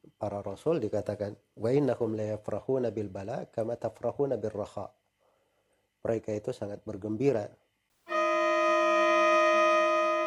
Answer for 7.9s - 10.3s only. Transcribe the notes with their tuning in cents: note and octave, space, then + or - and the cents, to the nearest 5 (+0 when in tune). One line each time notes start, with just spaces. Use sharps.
E4 +45 D#5 +0